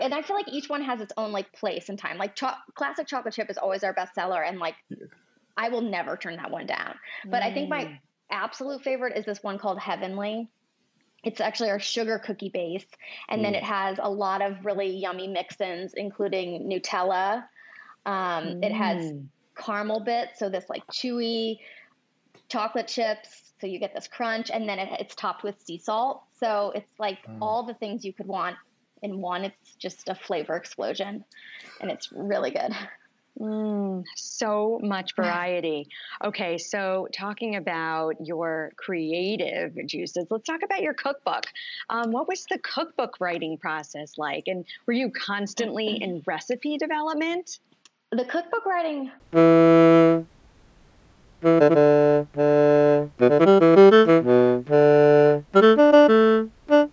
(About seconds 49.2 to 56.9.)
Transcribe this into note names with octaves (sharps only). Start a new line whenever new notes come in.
E3
E3
D3
E3
D3
D3
B2
D3
E3
G3
E3
G3
A3
E3
B2
D3
G3
A3
D4
D4
A3
D4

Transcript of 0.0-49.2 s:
and I feel like each one has its own like place and time. Like cho- classic chocolate chip is always our best seller, and like yeah. I will never turn that one down. But mm. I think my mm. absolute favorite is this one called Heavenly. It's actually our sugar cookie base, and mm. then it has a lot of really yummy mix-ins, including Nutella. Um, mm. It has mm. caramel bits, so this like chewy chocolate chips. So you get this crunch, and then it, it's topped with sea salt. So it's like mm. all the things you could want in one. It's just a flavor explosion, and it's really good. Mm, so much variety. Okay, so talking about your creative juices, let's talk about your cookbook. Um, what was the cookbook writing process like? And were you constantly in recipe development? The cookbook writing